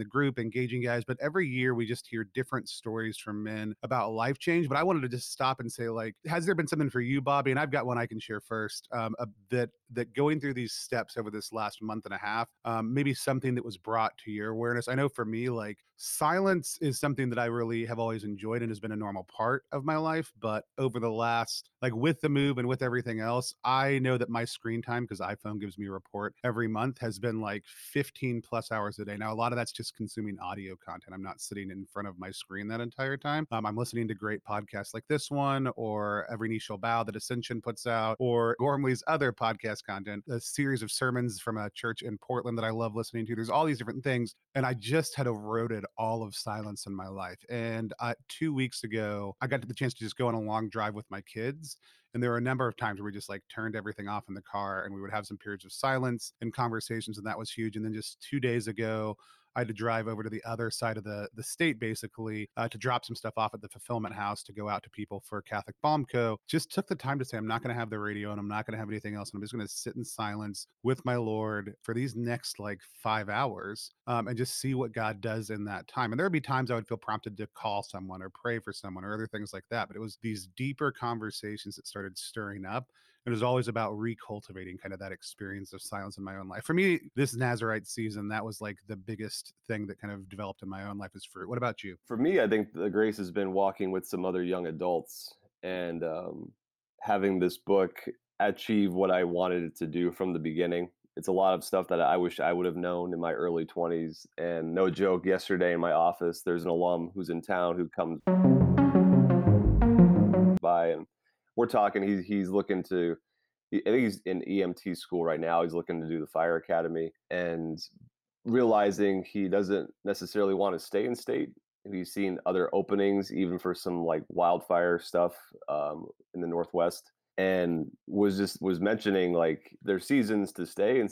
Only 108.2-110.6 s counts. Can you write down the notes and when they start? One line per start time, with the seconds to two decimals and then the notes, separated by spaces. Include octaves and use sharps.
108.27 F#3
108.44 C3
108.61 F2
108.78 C#4
108.95 F#3
109.13 C3
109.30 F3
109.47 G#2
109.65 G#1
109.82 A#3
109.99 F3
110.16 G#2
110.33 F#3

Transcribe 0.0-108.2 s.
group, engaging guys. But every year we just hear different stories from men about life change. But I wanted to just stop and say, like, has there been something for you, Bobby? And I've got one I can share first. Um, uh, that that going through these steps over this last month and a half, um, maybe something that was brought to your awareness. I know for me, like silence is something that I really have always enjoyed and has been a normal part of my life. But over the last, like with the move and with everything else, I know that my screen time, because iPhone gives me a report every month, has been like 15 plus hours a day. Now, a lot of that's just consuming audio content. I'm not sitting in front of my screen that entire time. Um, I'm listening to great podcasts like this one, or Every Knee Shall Bow that Ascension puts out, or Gormley's other podcast content, a series of sermons from a church in Portland that I love listening to. There's all these different things. And I just had eroded all of silence in my life. And uh, two weeks ago, I got the chance to just go on a long drive with my kids. And there were a number of times where we just like turned everything off in the car and we would have some periods of silence and conversations. And that was huge. And then just two days ago, I had to drive over to the other side of the the state basically uh, to drop some stuff off at the fulfillment house to go out to people for Catholic Balm Co. Just took the time to say I'm not going to have the radio and I'm not going to have anything else. And I'm just going to sit in silence with my Lord for these next like five hours um, and just see what God does in that time. And there would be times I would feel prompted to call someone or pray for someone or other things like that. But it was these deeper conversations that started stirring up it was always about recultivating kind of that experience of silence in my own life. For me, this Nazarite season, that was like the biggest thing that kind of developed in my own life as fruit. What about you? For me, I think the grace has been walking with some other young adults and um, having this book achieve what I wanted it to do from the beginning. It's a lot of stuff that I wish I would have known in my early 20s. And no joke, yesterday in my office, there's an alum who's in town who comes